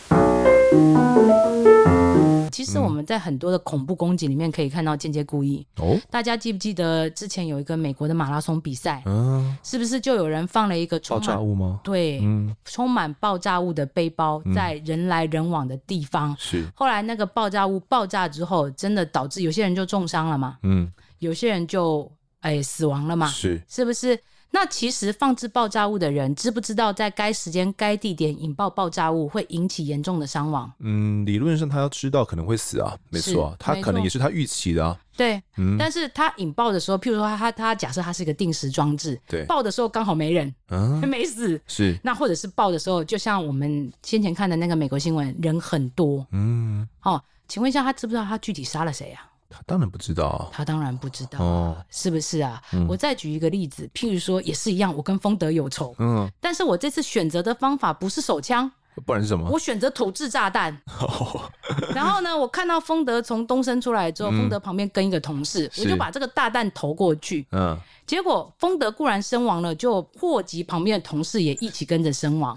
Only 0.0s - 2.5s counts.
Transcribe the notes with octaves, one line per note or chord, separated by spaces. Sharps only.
B1
C5
D#3
B3
A3
E5
A#3
A4
F2
D#3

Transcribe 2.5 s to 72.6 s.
其实我们在很多的恐怖攻击里面可以看到间接故意。哦，大家记不记得之前有一个美国的马拉松比赛？嗯，是不是就有人放了一个爆炸物吗？对，嗯，充满爆炸物的背包在人来人往的地方。是。后来那个爆炸物爆炸之后，真的导致有些人就重伤了嘛？嗯，有些人就哎死亡了嘛？是，是不是？那其实放置爆炸物的人知不知道，在该时间、该地点引爆爆炸物会引起严重的伤亡？嗯，理论上他要知道可能会死啊，没错啊，他可能也是他预期的啊。对，嗯，但是他引爆的时候，譬如说他他他假设他是一个定时装置，对，爆的时候刚好没人，嗯， 没死，是。那或者是爆的时候，就像我们先前看的那个美国新闻，人很多，嗯，哦，请问一下，他知不知道他具体杀了谁啊？他当然不知道啊，他当然不知道，哦，是不是啊？嗯，我再举一个例子，譬如说也是一样，我跟丰德有仇，嗯，但是我这次选择的方法不是手枪，不然是什么？我选择土制炸弹。然后呢，我看到丰德从东升出来之后，丰德旁边跟一个同事，我就把这个炸弹投过去，嗯，结果丰德固然身亡了，就祸及旁边的同事也一起跟着身亡。